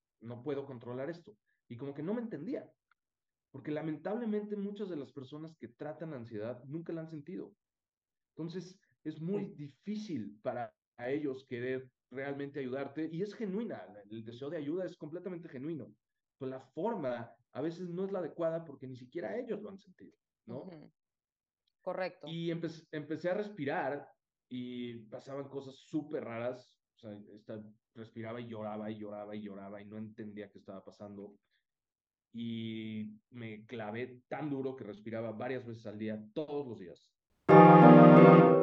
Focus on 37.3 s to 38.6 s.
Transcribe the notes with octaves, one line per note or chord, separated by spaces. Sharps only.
D#3 F3 D#4 G4 B4 D#5 G#5
B3 D#4 G4 A#4 D5
C4 E4 G4 B4
A#4 C#5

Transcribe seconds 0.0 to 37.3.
no puedo controlar esto. Y como que no me entendía, porque lamentablemente muchas de las personas que tratan ansiedad nunca la han sentido. Entonces, es muy difícil para ellos querer realmente ayudarte y es genuina, el deseo de ayuda es completamente genuino, pero la forma a veces no es la adecuada porque ni siquiera ellos lo han sentido, ¿no? Correcto. Y empecé, empecé a respirar y pasaban cosas súper raras. O sea, esta, respiraba y lloraba y lloraba y lloraba y no entendía qué estaba pasando. Y me clavé tan duro que respiraba varias veces al día, todos los días.